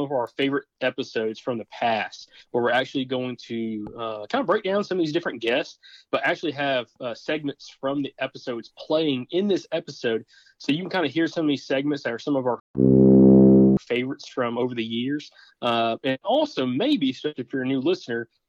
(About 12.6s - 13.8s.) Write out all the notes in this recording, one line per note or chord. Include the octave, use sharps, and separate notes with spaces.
C2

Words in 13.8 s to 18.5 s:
favorites from over the years, uh, and also maybe, especially if you're a new listener,